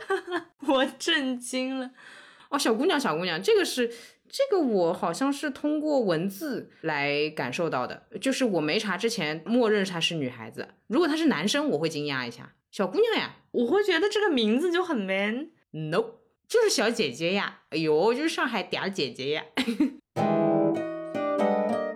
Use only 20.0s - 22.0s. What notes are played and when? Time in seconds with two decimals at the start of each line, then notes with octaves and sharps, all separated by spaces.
20.16 D#3 E3 G3 G#3 D4
20.74 F#4 D#5
21.14 D4 G4 D#5
21.38 G3 G#3 A4 B4 D#5 F#5
21.69 A#3 D#5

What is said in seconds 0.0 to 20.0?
我震惊了。哦，小姑娘，小姑娘，这个是这个，我好像是通过文字来感受到的，就是我没查之前，默认她是女孩子。如果她是男生，我会惊讶一下，小姑娘呀我会觉得这个名字就很 man。，no，就是小姐姐呀，哎呦，就是上海嗲姐姐呀。